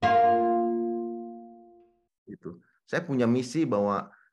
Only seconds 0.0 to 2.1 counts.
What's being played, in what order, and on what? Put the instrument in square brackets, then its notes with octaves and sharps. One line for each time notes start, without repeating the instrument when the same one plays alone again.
[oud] A#3 F4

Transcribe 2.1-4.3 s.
Gitu. Saya punya misi bahwa